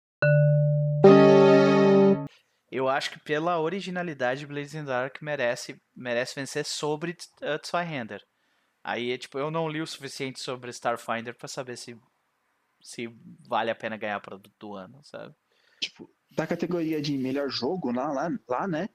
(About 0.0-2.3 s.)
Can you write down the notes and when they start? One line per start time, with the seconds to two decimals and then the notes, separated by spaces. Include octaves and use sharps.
0.22 D3
1.04 G3 C#4 A4 D#5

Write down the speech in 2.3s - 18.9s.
eu acho que pela originalidade, Blades in the Dark merece, merece vencer sobre uh, Zweihander. Aí, tipo, eu não li o suficiente sobre Starfinder pra saber se, se vale a pena ganhar produto do ano, sabe? Tipo, da categoria de melhor jogo lá, lá, lá, né?